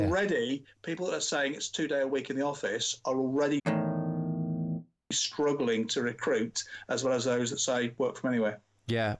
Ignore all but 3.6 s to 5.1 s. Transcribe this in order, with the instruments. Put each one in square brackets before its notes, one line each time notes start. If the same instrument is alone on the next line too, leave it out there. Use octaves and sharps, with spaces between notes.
[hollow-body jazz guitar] E2 A2 D#3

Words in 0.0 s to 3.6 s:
already, people that are saying it's two day a week in the office are already